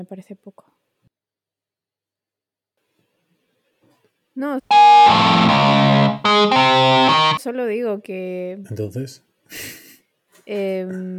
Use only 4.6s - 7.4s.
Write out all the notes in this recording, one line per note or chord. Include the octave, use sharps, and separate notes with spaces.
A#4 G#5
F2 A2
C#2
G#3
C3 C4
D#3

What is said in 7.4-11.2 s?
solo digo que Entonces,